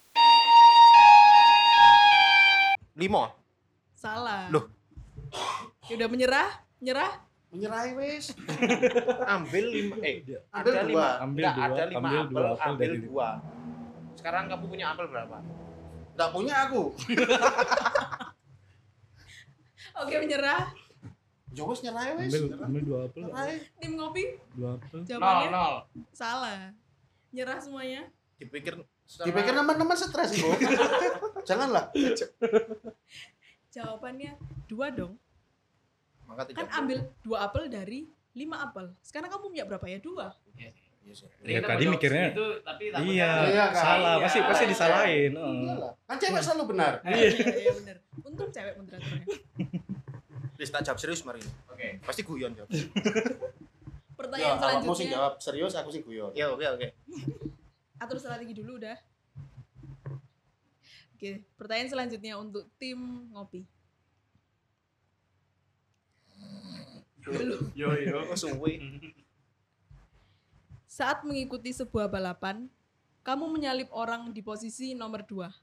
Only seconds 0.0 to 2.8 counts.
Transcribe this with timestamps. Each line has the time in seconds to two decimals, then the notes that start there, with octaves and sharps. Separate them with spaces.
0.16 A#5
0.54 A#5
0.93 G#5
1.33 A#5
1.73 G#5
2.11 G5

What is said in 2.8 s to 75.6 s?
Lima. Salah. Loh. Ya udah menyerah? Menyerah? Menyerahi wes. Ambil lima. Eh, Ambil ada dua. lima. Ambil Enggak, dua, ada lima ambil apel, dua apel ambil dua. Sekarang kamu punya apel berapa? Nggak punya aku. Oke menyerah. Ya wes nyerahi wes. Ambil ambil dua apel. Nyerahi. Tim ngopi? Dua apel. Nol, Jawabannya nol. salah. Nyerah semuanya? Dipikir Dipikir teman-teman stres, Bu. Janganlah. Jawabannya dua dong. Maka Kan tidak ambil dua apel dari lima apel. Sekarang kamu punya berapa ya? Dua. Iya sih. Ya, tadi mau mikirnya- segitu, tapi Iya, Iya, kan? salah. Iya. Pasti pasti disalahin. Oh. Iyalah. Kan cewek selalu benar. Iya, iya bener. Untung cewek moderatornya. Please tak jawab serius mari. Oke. Pasti guyon jawab. Ya, Pertanyaan sing selanjutnya. jawab serius, aku sing guyon. Ya oke oke. Atur strategi dulu udah. Oke, pertanyaan selanjutnya untuk tim ngopi. Yo yo. Oh suwe. Saat mengikuti sebuah balapan, kamu menyalip orang di posisi nomor dua.